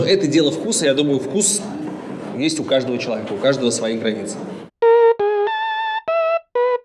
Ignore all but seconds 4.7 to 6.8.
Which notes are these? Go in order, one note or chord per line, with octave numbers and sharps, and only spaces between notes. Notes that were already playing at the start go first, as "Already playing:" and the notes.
A#4
G#4
A5
E5
B4